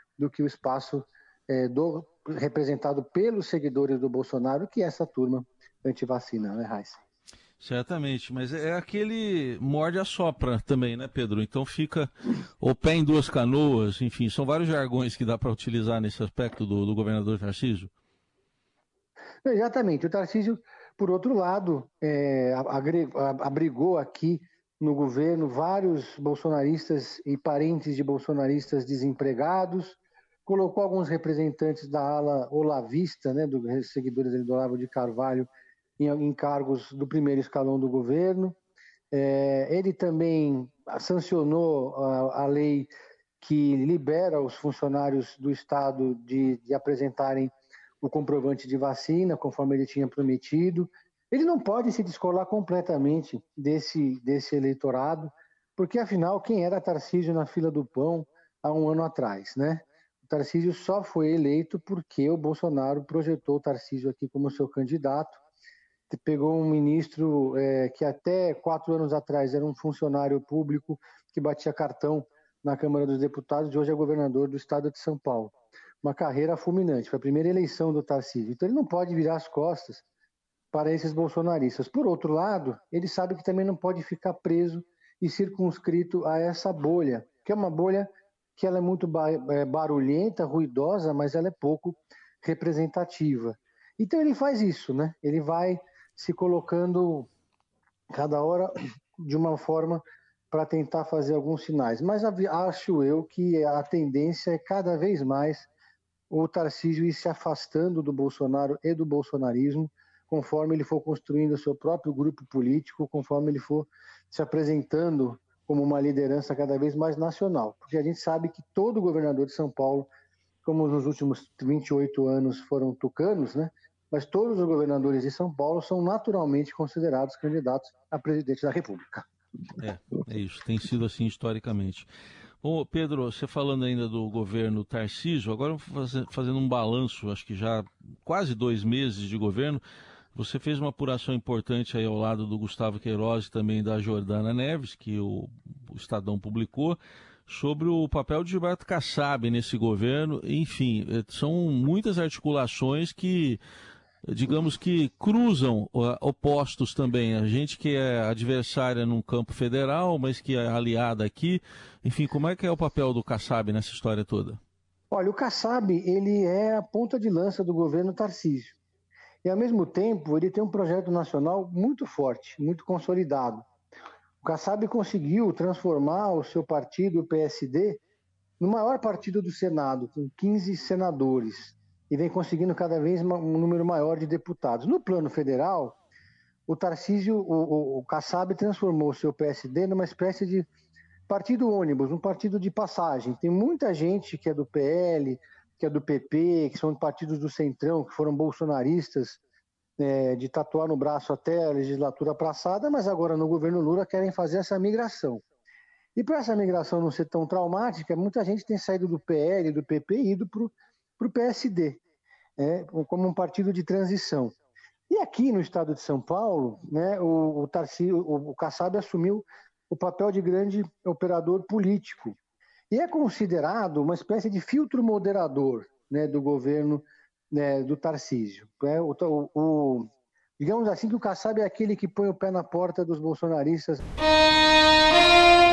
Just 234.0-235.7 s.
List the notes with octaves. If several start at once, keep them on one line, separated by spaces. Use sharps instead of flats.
D#4
F4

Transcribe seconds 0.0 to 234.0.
do que o espaço é, do, representado pelos seguidores do Bolsonaro, que é essa turma antivacina, né, Raíssa? Certamente, mas é aquele morde a sopra também, né, Pedro? Então fica o pé em duas canoas, enfim, são vários jargões que dá para utilizar nesse aspecto do, do governador Tarcísio. Exatamente. O Tarcísio, por outro lado, é, abrigou aqui no governo vários bolsonaristas e parentes de bolsonaristas desempregados, colocou alguns representantes da ala olavista, né, dos seguidores do Olavo de Carvalho, em, em cargos do primeiro escalão do governo. É, ele também sancionou a, a, lei que libera os funcionários do Estado de, de apresentarem o comprovante de vacina, conforme ele tinha prometido. Ele não pode se descolar completamente desse, desse eleitorado, porque afinal, quem era Tarcísio na fila do pão há um ano atrás, né? O Tarcísio só foi eleito porque o Bolsonaro projetou o Tarcísio aqui como seu candidato. Pegou um ministro é, que até quatro anos atrás era um funcionário público que batia cartão na Câmara dos Deputados e hoje é governador do estado de São Paulo. Uma carreira fulminante, foi a primeira eleição do Tarcísio. Então ele não pode virar as costas para esses bolsonaristas. Por outro lado, ele sabe que também não pode ficar preso e circunscrito a essa bolha, que é uma bolha que ela é muito é, barulhenta, ruidosa, mas ela é pouco representativa. Então ele faz isso, né? Ele vai se colocando cada hora de uma forma para tentar fazer alguns sinais. Mas acho eu que a tendência é cada vez mais o Tarcísio ir se afastando do Bolsonaro e do bolsonarismo conforme ele for construindo o seu próprio grupo político, conforme ele for se apresentando como uma liderança cada vez mais nacional. Porque a gente sabe que todo governador de São Paulo, como nos últimos 28 anos foram tucanos, né? Mas todos os governadores de São Paulo são naturalmente considerados candidatos a presidente da República. É, é isso, tem sido assim historicamente. Bom, Pedro, você falando ainda do governo Tarcísio, agora fazendo um balanço, acho que já quase dois meses de governo, você fez uma apuração importante aí ao lado do Gustavo Queiroz e também da Jordana Neves, que o, Estadão publicou, sobre o papel de Gilberto Kassab nesse governo. Enfim, eh, são muitas articulações que, digamos que cruzam opostos também. A gente que é adversária num campo federal, mas que é aliada aqui. Enfim, como é que é o papel do Kassab nessa história toda? Olha, o Kassab, ele é a ponta de lança do governo Tarcísio. E, ao mesmo tempo, ele tem um projeto nacional muito forte, muito consolidado. O Kassab conseguiu transformar o seu partido, o PSD, no maior partido do Senado, com 15 senadores, e vem conseguindo cada vez um número maior de deputados. No plano federal, o Tarcísio, o, o, o Kassab transformou o seu PSD numa espécie de partido ônibus, um partido de passagem. Tem muita gente que é do PL, que é do PP, que são partidos do Centrão, que foram bolsonaristas, é, de tatuar no braço até a legislatura passada, mas agora no governo Lula querem fazer essa migração. E para essa migração não ser tão traumática, muita gente tem saído do PL, do PP e ido para o PSD, né, como um partido de transição. E aqui no estado de São Paulo, né, o, o, o, o Kassab assumiu o papel de grande operador político e é considerado uma espécie de filtro moderador né, do governo né, do Tarcísio. É, o, o, digamos assim que o Kassab é aquele que põe o pé na porta dos bolsonaristas